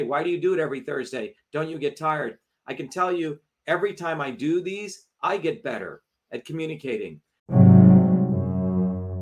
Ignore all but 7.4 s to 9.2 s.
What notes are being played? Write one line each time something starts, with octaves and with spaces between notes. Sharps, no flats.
G#2 C3 F#3 G3
F#2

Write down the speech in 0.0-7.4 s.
Why do you do it every Thursday? Don't you get tired? I can tell you every time I do these, I get better at communicating.